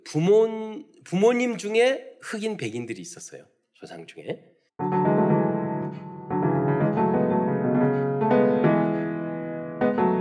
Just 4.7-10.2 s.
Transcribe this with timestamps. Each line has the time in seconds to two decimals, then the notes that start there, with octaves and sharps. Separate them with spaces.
4.79 D3 F#3
4.92 D3 F#3
5.05 E3 G#3
5.17 F#3 A3
5.30 E3 G#3
6.30 D3 F#3
6.42 C#3 E3
6.55 C#3
6.68 C#3
6.80 E3 G#3
6.97 F#3 A3
7.13 G#3 B3
7.30 F#3 A3
7.47 C#3
7.64 B2
7.75 B2
7.81 C#3
8.21 A3
8.30 G#3 B3
8.64 E3 G#3
9.81 G#3 B3
9.98 F#3 A3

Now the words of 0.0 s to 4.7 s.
부모 부모님 중에 흑인 백인들이 있었어요. 조상 중에.